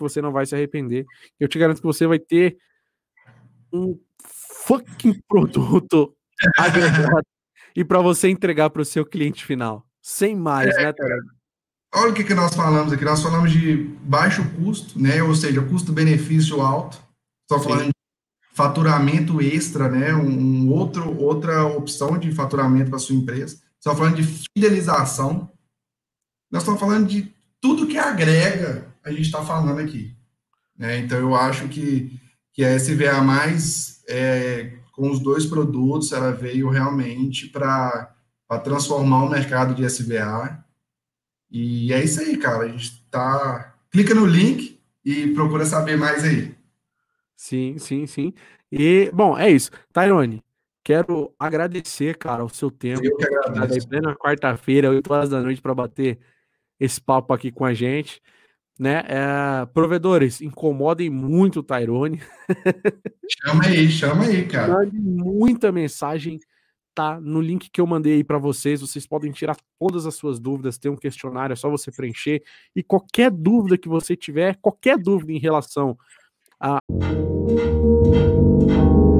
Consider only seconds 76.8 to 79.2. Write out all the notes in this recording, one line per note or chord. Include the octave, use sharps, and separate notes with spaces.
F1
D#3
G3
A#3
D#2
A#3
G1
G1
G1
D3
D#2
G#3